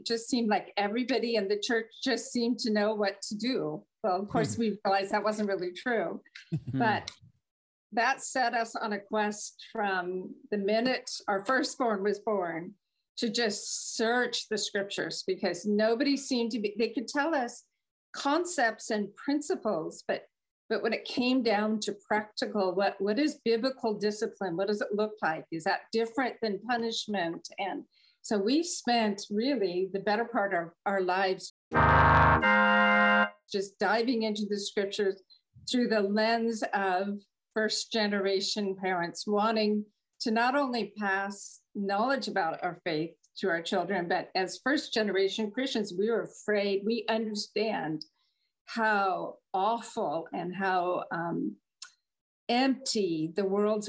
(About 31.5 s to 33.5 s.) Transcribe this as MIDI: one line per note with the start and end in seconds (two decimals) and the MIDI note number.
31.73 32.35 39
31.73 32.35 44
31.73 32.35 48
31.73 32.35 51
31.73 32.35 60
32.42 33.23 56
32.42 33.23 72
32.42 33.23 77
32.42 33.23 82